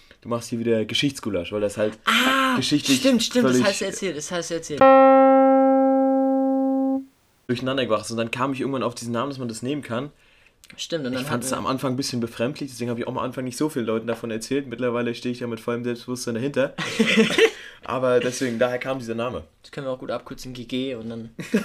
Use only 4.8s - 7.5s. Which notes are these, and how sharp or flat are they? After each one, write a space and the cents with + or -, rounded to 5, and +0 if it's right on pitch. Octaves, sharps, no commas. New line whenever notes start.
C4 +35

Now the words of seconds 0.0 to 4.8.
du machst hier wieder Geschichtsgulasch, weil das halt Ah, geschichtlich stimmt, stimmt, das heißt erzählt, das heißt erzählt.